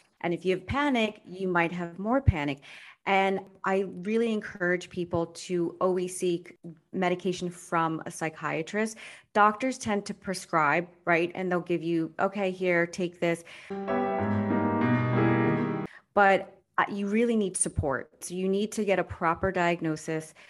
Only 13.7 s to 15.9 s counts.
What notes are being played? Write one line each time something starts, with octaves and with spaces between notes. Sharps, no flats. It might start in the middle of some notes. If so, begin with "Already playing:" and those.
Already playing: G3
B3 G4 C#5 E5
G#2
G3 A#3 D#4
B2
G3 A#3 E4 G#4
D#3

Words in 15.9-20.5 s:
but you really need support. So you need to get a proper diagnosis.